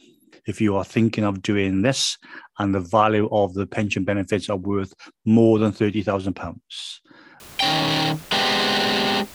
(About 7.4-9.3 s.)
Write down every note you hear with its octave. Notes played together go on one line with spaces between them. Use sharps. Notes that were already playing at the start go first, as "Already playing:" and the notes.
D#3 C#4 G5
G#3 B3 C4 D4 G4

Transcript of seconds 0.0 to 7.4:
If you are thinking of doing this and the value of the pension benefits are worth more than £30,000.